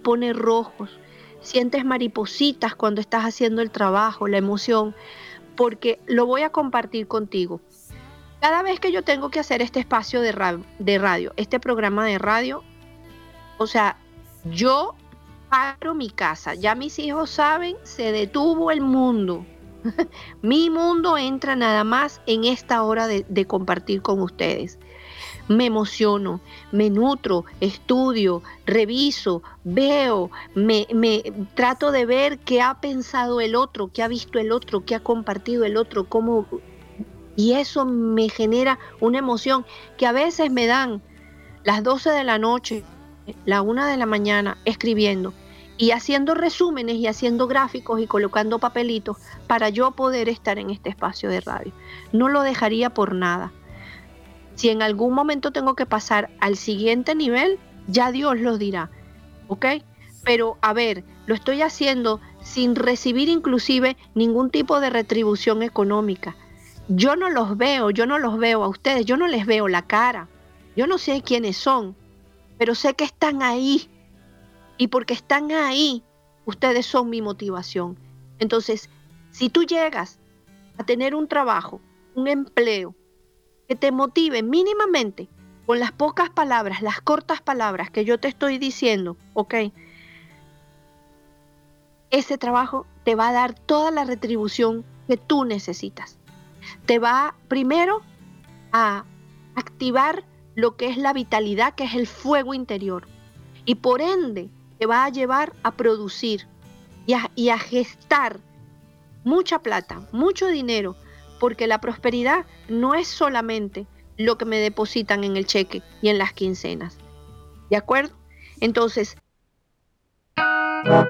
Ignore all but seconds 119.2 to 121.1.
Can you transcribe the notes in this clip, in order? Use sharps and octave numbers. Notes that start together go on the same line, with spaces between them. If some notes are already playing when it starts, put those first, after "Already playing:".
D#4 F#5 F#6
C3 E3 G#3 B4